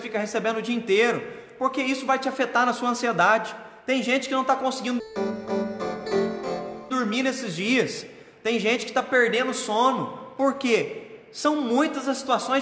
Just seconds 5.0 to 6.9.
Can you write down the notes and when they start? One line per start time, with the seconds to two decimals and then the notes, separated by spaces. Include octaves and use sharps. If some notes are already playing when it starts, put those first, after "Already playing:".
Already playing: A4
5.16 A2 G3 D4
5.48 A2 G3 D4
5.80 F2 D3 F3 D4
6.06 A4
6.11 F2 C3 F3 A3 D4 G4
6.44 D3 F3 C4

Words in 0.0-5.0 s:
fica recebendo o dia inteiro, porque isso vai te afetar na sua ansiedade. Tem gente que não está conseguindo